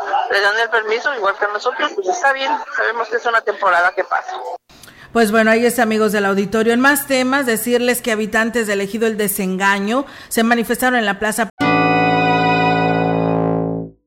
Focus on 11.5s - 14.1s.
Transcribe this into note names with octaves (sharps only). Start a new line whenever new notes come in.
A1 D4 B4 F#5 D#6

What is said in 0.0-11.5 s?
les dan el permiso igual que a nosotros, pues está bien, sabemos que es una temporada que pasa. Pues bueno, ahí es amigos del auditorio. En más temas, decirles que habitantes del ejido El Desengaño se manifestaron en la plaza